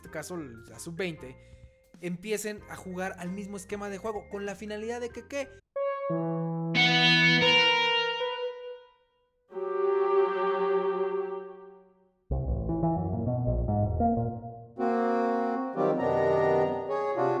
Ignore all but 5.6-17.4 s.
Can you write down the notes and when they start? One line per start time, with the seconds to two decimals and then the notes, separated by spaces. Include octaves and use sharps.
5.76 C#5
6.10 E3
6.75 B3 F#5
7.42 A#4 B4
8.20 B4
9.51 F#3 G4
12.31 C2
12.48 A1
12.69 E3
12.83 E3
12.97 F#2
13.13 A#2
13.26 B2
13.47 A#1
13.68 G#2
13.83 E1
14.00 A#3
14.17 A#2
14.79 A#3 C4 F#4
15.76 D#3 F#3 G3 C4 F4 G4
15.99 F#2 C3 D#3 B3 D4 A#5
16.89 G#4 C#5
17.16 C3 D4 F4 F#4